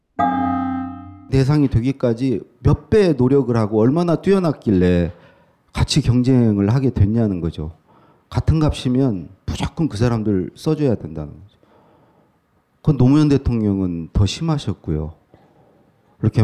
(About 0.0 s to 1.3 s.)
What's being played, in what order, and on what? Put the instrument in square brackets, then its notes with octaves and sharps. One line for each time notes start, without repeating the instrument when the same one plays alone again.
[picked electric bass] F#2 [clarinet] C4 [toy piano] D4 F5 D#6